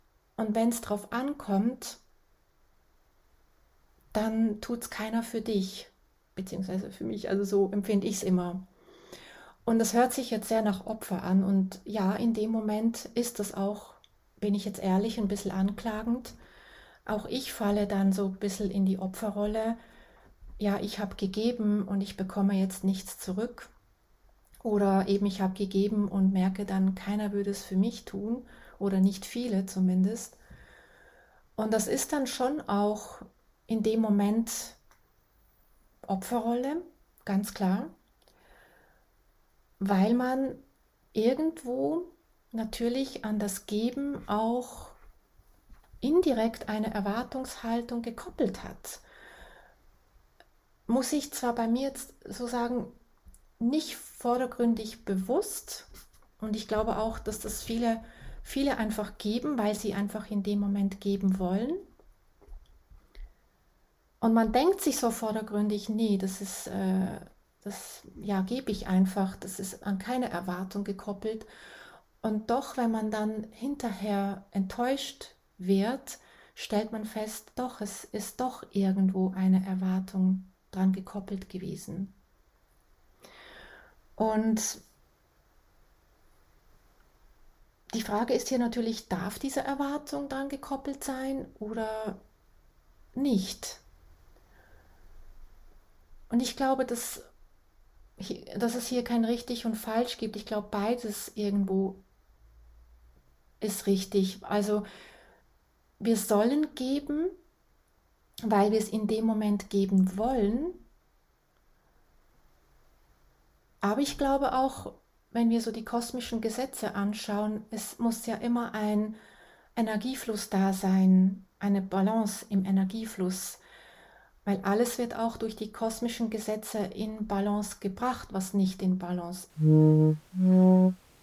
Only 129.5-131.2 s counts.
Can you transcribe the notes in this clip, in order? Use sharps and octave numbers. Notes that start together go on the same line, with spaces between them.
D#3
F#3